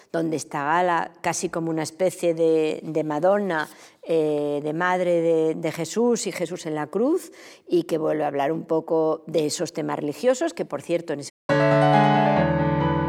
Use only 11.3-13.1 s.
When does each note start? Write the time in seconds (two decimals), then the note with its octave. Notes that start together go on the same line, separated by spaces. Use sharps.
11.49 D3 C#5
11.60 E5
11.71 D3 E5
11.81 F#5
11.93 G#3 G#5
12.04 F#5
12.14 D3 E5
12.25 D5
12.36 E2 C#5
12.59 D3
12.80 E2 B4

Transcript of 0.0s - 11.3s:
donde está Gala casi como una especie de, Madonna, eh, de madre de, Jesús y Jesús en la cruz, y que vuelve a hablar un poco de esos temas religiosos, que por cierto